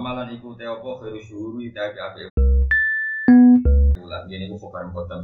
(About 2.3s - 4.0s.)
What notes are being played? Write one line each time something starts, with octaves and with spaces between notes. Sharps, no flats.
C2
A6
B3
C#2